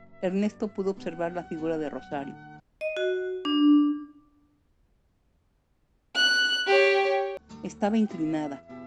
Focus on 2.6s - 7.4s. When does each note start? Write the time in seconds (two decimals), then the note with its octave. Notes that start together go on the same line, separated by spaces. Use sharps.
2.81 D#5
2.97 F#4
3.45 D4
6.16 F#6
6.67 G4 C#5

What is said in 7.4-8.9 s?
Estaba inclinada,